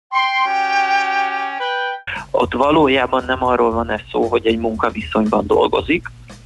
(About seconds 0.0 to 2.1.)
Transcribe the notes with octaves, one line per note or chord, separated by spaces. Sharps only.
G5 C6
C#4 F#4 G4
B4 G5